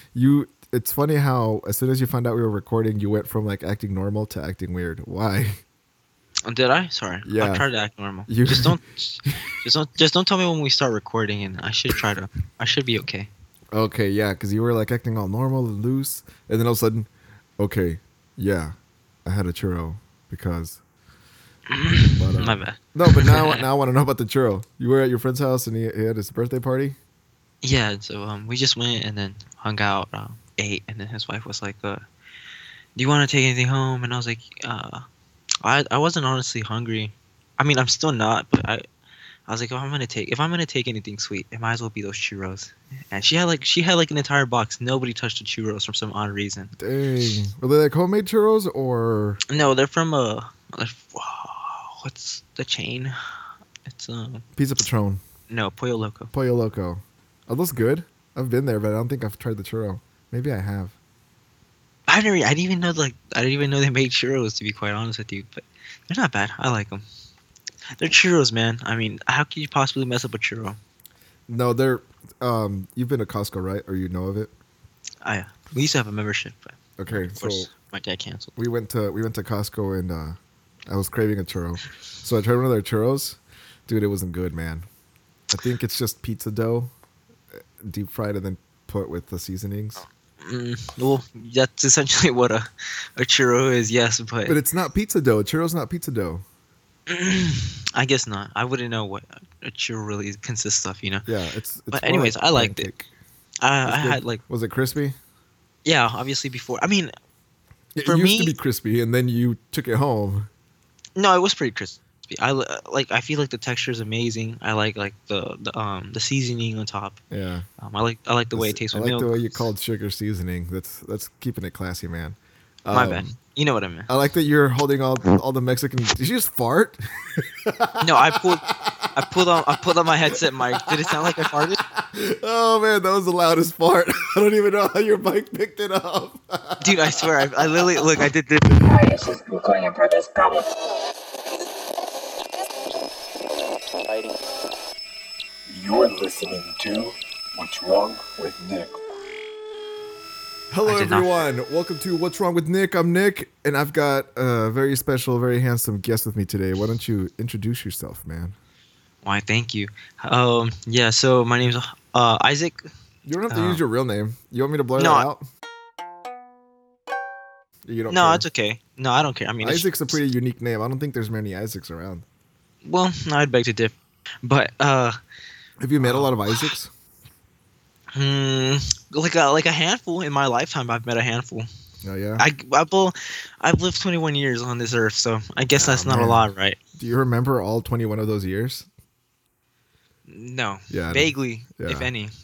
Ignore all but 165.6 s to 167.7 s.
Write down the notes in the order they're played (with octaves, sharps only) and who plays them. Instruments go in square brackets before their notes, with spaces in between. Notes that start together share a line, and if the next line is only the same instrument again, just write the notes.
[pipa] A#4
F3
B3
B4 C#5 G5